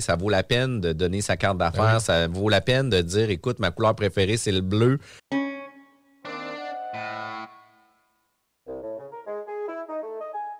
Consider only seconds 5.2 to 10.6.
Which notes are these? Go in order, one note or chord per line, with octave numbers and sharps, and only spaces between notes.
C#4
D#3 A#3 C4 D4 D5
C5 D#5 F#5
A2
C2
A2
C#3
A#4
G#3
G#4
E4
D#4
A3
D#5
G#5